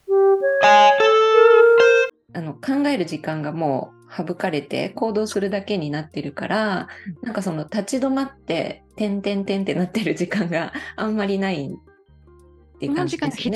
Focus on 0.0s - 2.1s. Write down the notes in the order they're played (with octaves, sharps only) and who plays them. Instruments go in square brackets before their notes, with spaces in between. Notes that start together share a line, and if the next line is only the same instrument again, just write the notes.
[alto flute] G4
C#5
[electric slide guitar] D#5 G#5
A4
[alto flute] A#4
[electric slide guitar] C5